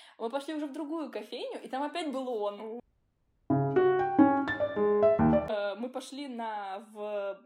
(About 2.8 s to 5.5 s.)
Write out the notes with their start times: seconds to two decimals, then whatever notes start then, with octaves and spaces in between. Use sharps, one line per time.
3.50 C#3
3.76 F#4
3.99 G5
4.19 C#4
4.48 A6
4.60 D5
4.76 G#3
5.03 E5
5.19 D#2
5.33 D5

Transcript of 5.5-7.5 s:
Э, мы пошли на в